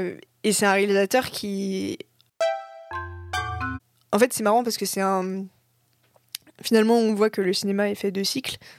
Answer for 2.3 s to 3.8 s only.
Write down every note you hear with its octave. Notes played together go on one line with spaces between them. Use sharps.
E5 G5
F2 C6 G6
E2 A2 F#5 D6 G6
C4 E6 F#6